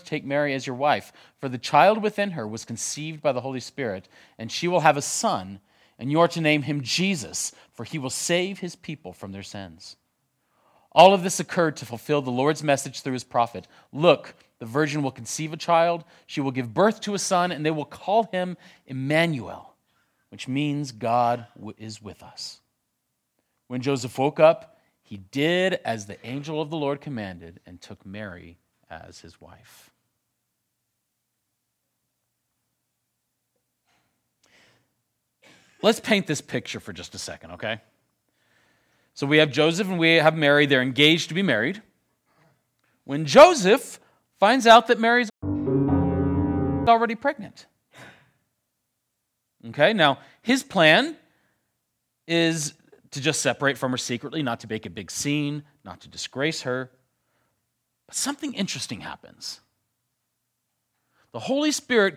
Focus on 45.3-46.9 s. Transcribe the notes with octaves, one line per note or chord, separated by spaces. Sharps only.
G1
C#3
F2
C#3
G1
C#3